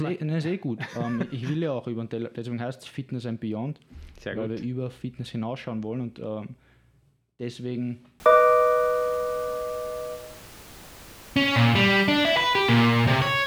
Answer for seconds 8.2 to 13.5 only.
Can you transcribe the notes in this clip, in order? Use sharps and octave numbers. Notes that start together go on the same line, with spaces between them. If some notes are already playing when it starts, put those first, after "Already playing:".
B4 D#5 D6
C#4
A#2
G3
D4
E4
B4
G4
A#2
C3
C#5